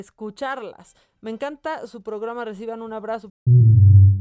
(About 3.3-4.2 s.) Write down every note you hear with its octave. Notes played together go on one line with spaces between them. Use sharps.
B2
A2
G2